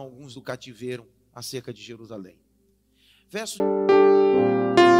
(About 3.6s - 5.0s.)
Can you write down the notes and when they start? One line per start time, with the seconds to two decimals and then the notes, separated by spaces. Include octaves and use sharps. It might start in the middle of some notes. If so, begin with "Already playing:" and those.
Already playing: G3 D4 A4
3.89 G3 D4 G4 A4
4.33 A#2 G3 C4
4.77 A#2 G3 C4 F4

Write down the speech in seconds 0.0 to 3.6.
alguns do cativeiro acerca de Jerusalém. Verso